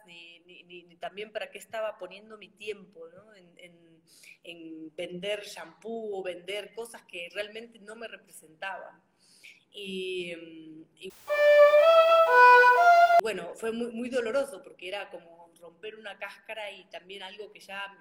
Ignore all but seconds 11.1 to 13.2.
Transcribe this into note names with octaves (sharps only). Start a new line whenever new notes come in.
D5
E5
B4
F5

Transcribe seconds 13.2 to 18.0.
bueno, fue muy, muy doloroso porque era como romper una cáscara y también algo que ya